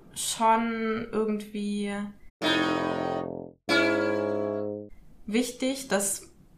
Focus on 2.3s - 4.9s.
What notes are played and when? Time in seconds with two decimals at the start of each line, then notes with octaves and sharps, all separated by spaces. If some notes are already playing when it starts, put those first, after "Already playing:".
2.42 F1 A2 D#4
3.69 G#2 C#4 E4